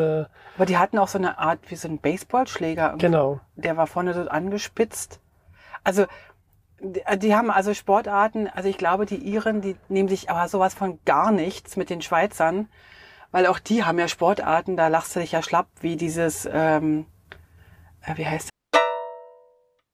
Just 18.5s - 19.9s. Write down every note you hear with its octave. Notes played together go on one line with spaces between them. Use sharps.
B4 D5 E5 A#5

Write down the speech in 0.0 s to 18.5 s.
äh, aber die hatten auch so eine Art wie so ein Baseballschläger. genau. der war vorne so angespitzt. Also die, die haben also Sportarten, also ich glaube, die Iren, die nehmen sich aber sowas von gar nichts mit den Schweizern, weil auch die haben ja Sportarten, da lachst du dich ja schlapp, wie dieses, ähm, äh, wie heißt